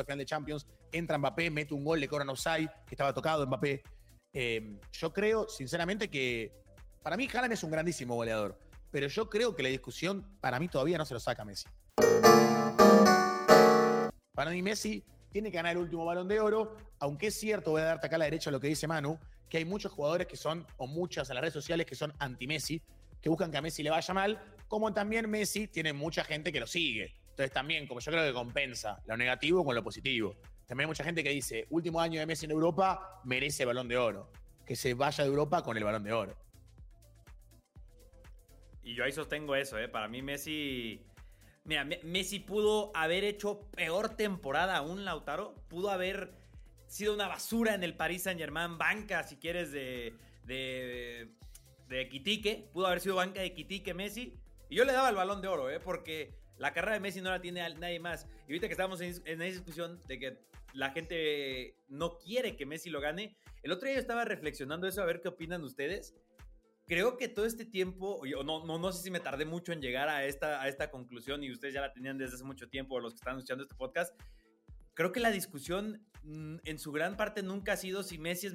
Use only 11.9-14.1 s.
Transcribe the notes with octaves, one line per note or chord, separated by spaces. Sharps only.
A1 A#4
A#2 D3 A3 E4 F4 D6
G#2 F3 G3 A#3
D4 F#4
D#3 F#3 A3 C#4 D4 E4